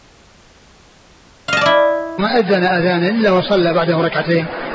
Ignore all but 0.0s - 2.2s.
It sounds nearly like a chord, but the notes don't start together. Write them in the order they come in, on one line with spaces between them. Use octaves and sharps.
F5 D#5 A5 D5 E4